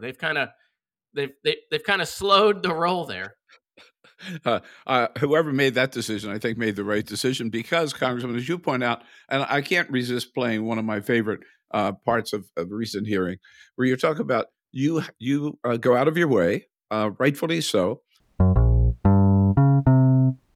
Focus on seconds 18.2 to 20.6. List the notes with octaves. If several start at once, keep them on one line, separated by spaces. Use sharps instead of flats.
F#2
A#1
G2
C#3
C3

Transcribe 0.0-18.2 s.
They've kind of they've they, they've kind of slowed the roll there. Uh, uh, whoever made that decision, I think, made the right decision because, Congressman, as you point out, and I can't resist playing one of my favorite uh, parts of, of recent hearing, where you talk about you you uh, go out of your way, uh, rightfully so,